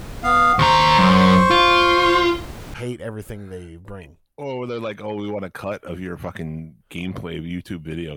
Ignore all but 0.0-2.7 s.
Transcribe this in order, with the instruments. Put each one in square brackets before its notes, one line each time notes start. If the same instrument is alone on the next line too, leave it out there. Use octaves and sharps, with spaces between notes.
[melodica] B3 F5
[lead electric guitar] D#2 A#5 [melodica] C5 C#6
[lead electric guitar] F#2
F4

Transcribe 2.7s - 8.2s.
hate everything they bring. Or they're like, "Oh, we want a cut of your fucking gameplay of YouTube video."